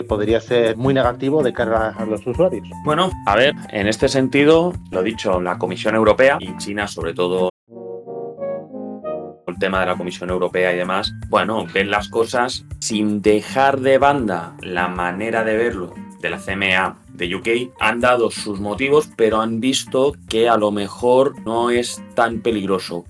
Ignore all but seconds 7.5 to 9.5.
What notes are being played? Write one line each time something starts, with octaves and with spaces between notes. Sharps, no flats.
A#2 F#3 A#3
C3 D#3 F#3 A#3
G#2 D#3 F#3 A#3 C#5
A#2 G#3 C4
F2 D#3 F#3 A#3 D#5